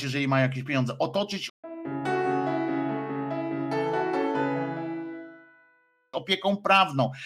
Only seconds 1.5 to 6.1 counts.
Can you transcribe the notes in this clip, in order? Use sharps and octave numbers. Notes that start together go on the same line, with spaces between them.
E4
C#3
A3 F#4
C#3
E4
C#3
A3
C#3
E4
C#3
E3 A4
E4 F#4
C#4 A4
C#3 B4
E3
E4